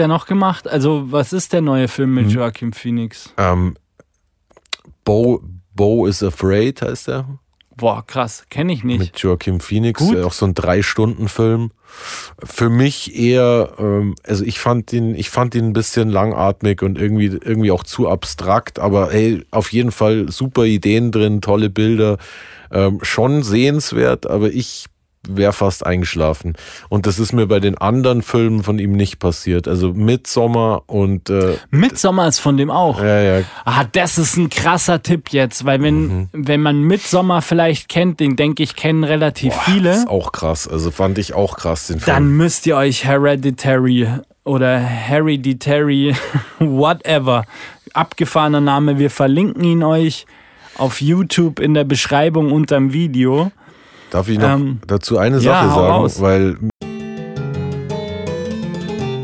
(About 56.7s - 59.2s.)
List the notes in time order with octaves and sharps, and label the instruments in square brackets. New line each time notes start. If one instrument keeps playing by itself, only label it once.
[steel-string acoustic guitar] A3 G4
A3
E3
C#3
F#2 G#4
F#2
G#3 A4
F#2
F3 B4
A3
C5
F3
A4
A3
G#4
C3 G4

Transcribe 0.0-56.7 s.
er noch gemacht? Also, was ist der neue Film mit Joaquin Phoenix? ähm, Bo, Bo is Afraid heißt er. Boah, krass, kenne ich nicht. Mit Joaquin Phoenix. Gut. äh, Auch so ein Drei-Stunden-Film. Für mich eher, ähm, also ich fand ihn, ich fand ihn ein bisschen langatmig und irgendwie, irgendwie auch zu abstrakt, aber hey, auf jeden Fall super Ideen drin, tolle Bilder, ähm, schon sehenswert, aber ich wäre fast eingeschlafen. Und das ist mir bei den anderen Filmen von ihm nicht passiert. Also Midsommar und äh, Midsommar ist von dem auch. ja, ja, Ah, das ist ein krasser Tipp jetzt, weil wenn, Mhm. wenn man Midsommar vielleicht kennt, den denke ich kennen relativ viele, ist auch krass. Also fand ich auch krass den Film. dann müsst ihr euch Hereditary oder Hereditary, whatever, abgefahrener Name, wir verlinken ihn euch auf YouTube in der Beschreibung unterm Video. Darf ich noch Ähm, dazu eine ja, Sache hau sagen? raus. Weil